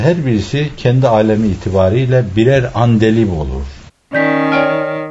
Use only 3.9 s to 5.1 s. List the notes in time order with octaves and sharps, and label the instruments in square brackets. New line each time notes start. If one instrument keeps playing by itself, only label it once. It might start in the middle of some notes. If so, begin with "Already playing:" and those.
[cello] D#3 [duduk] C#4 [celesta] D5 G6 B6
[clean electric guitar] C#5 G5 G#5 [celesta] D5 F6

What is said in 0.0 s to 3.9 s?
her birisi kendi alemi itibariyle birer andelib olur.